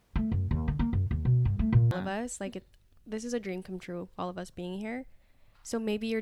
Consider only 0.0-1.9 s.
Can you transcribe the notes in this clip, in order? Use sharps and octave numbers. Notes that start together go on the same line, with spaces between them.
A3
F#2
D#2
D3
A#3
F#2
D#2
B2
G2
A3
A#2